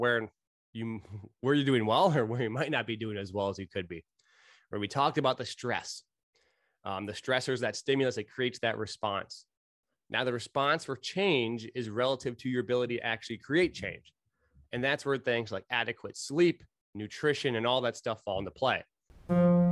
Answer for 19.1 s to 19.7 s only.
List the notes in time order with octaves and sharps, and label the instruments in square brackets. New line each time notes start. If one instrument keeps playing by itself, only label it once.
[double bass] F3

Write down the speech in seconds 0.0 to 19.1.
where you where you're doing well or where you might not be doing as well as you could be. Where we talked about the stress, um, the stressors, that stimulus that creates that response. Now, the response for change is relative to your ability to actually create change. And that's where things like adequate sleep, nutrition, and all that stuff fall into play.